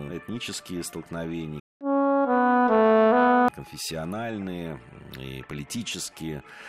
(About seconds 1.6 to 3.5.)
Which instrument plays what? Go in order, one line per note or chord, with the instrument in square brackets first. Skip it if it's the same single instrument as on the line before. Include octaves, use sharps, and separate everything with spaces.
[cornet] C#4
B3
A3
B3